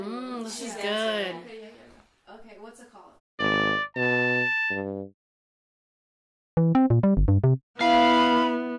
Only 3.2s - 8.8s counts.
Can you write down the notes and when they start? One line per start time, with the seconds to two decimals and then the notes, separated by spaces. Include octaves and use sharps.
3.39 G#1 D5
3.96 B2 A5
4.71 G2
6.57 E3
6.75 C4
6.90 A#2
7.03 G3
7.17 G1
7.28 G2
7.44 C3
7.81 B3 E4 F5 B5